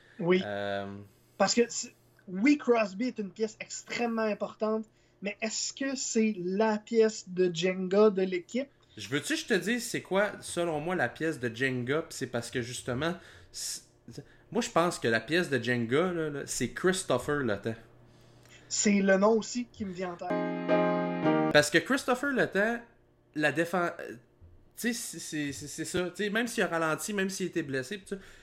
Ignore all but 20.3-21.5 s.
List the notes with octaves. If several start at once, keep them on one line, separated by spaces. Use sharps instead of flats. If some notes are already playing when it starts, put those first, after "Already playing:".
Already playing: F3 C4 D#4 G#4 D#5
F3 C4 D#4 G#4 D#5
D#3 A#3 D#4 G4 A#4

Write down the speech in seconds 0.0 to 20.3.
Oui. Euh, Parce que oui, Crosby est une pièce extrêmement importante, mais est-ce que c'est la pièce de Jenga de l'équipe? Je veux-tu que je te dise c'est quoi, selon moi, la pièce de Jenga, c'est parce que justement, moi je pense que la pièce de Jenga, c'est Christopher Temps. C'est le nom aussi qui me vient en tête.